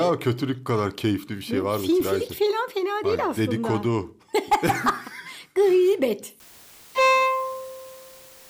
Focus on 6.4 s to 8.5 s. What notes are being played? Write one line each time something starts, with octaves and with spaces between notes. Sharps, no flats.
C5